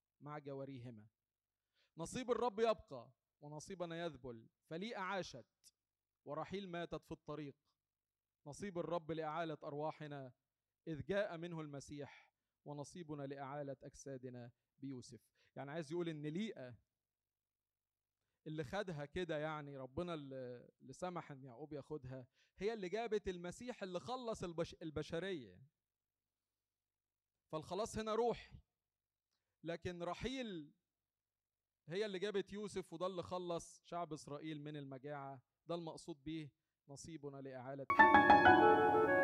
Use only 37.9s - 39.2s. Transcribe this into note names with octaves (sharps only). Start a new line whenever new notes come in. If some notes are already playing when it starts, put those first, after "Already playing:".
Already playing: C#6 C#7
A5 A6
G#5 G#6
G#5 G#6
E4 F#5 F#6
A4
A4
A4
C#5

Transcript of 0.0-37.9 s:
مع جواريهما. نصيب الرب يبقى ونصيبنا يذبل فليئة عاشت ورحيل ماتت في الطريق. نصيب الرب لإعالة أرواحنا إذ جاء منه المسيح ونصيبنا لإعالة أجسادنا بيوسف. يعني عايز يقول إن ليئة اللي خدها كده يعني ربنا اللي سمح إن يعقوب ياخدها هي اللي جابت المسيح اللي خلص البش البشرية. فالخلاص هنا روحي. لكن رحيل هي اللي جابت يوسف وده اللي خلص شعب إسرائيل من المجاعة. ده المقصود به نصيبنا لإعالة